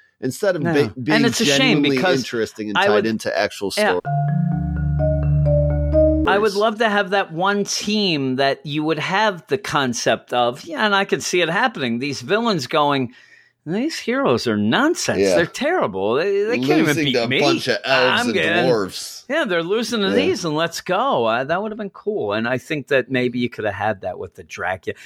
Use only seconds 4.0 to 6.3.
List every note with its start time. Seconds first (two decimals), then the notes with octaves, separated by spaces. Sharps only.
4.05 D3 F5
4.28 F3
4.52 D2
4.76 D3
4.99 D2 D#5
5.23 D3
5.45 D2 D5
5.70 D2
5.92 D#4 D#5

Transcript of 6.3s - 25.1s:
Yeah. I would love to have that one team that you would have the concept of, yeah, and I could see it happening. These villains going, these heroes are nonsense. Yeah. They're terrible. They, they can't even beat a me. bunch of elves I'm and getting- dwarves. Yeah, they're losing to Yeah. these, and let's go. Uh, that would have been cool. And I think that maybe you could have had that with the Dracula.